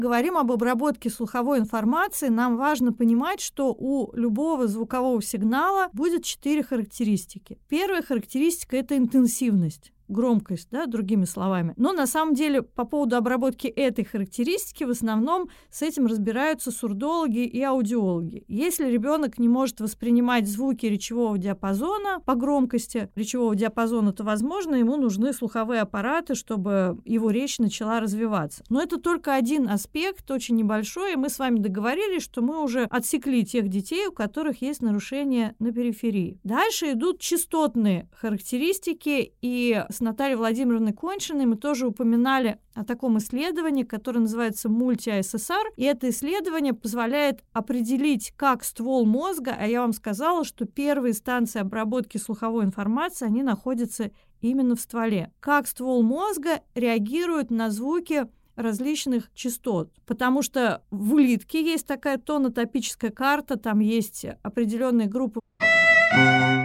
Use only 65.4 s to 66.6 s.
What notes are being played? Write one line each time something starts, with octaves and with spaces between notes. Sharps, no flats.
E5
C3 F#5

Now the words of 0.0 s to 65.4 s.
говорим об обработке слуховой информации, нам важно понимать, что у любого звукового сигнала будет четыре характеристики. Первая характеристика– это интенсивность громкость, да, другими словами. Но на самом деле по поводу обработки этой характеристики в основном с этим разбираются сурдологи и аудиологи. Если ребенок не может воспринимать звуки речевого диапазона по громкости речевого диапазона, то, возможно, ему нужны слуховые аппараты, чтобы его речь начала развиваться. Но это только один аспект, очень небольшой, и мы с вами договорились, что мы уже отсекли тех детей, у которых есть нарушения на периферии. Дальше идут частотные характеристики, и с Натальей Владимировной Кончиной мы тоже упоминали о таком исследовании, которое называется мульти-АССР. И это исследование позволяет определить, как ствол мозга, а я вам сказала, что первые станции обработки слуховой информации, они находятся именно в стволе. Как ствол мозга реагирует на звуки различных частот, потому что в улитке есть такая тонотопическая карта, там есть определенные группы